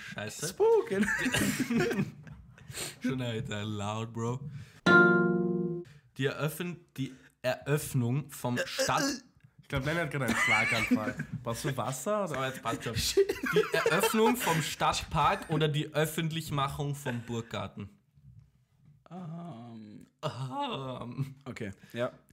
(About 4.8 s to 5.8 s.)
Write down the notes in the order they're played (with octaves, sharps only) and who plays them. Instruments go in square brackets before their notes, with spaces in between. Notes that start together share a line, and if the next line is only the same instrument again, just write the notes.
[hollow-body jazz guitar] E3 F#3 A#3 [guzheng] F4